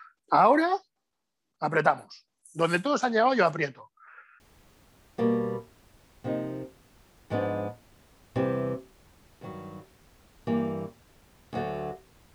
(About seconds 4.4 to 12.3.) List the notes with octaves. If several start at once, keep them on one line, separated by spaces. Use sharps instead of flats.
B2 G3 A#3
C3 F3 A#3 D#4
G#2 F3 G#3 B3 D4
E2 C3 E3 G3
G2 D#3 F#3
G2 E3 G3 A#3
D2 D3 F#3 A3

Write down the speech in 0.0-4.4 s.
Ahora apretamos. Donde todos han llegado, yo aprieto.